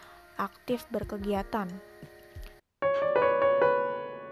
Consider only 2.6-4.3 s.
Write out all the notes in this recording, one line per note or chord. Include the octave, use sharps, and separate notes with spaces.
C#5
D5
B4
C#5
C#5
B4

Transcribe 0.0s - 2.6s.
aktif berkegiatan.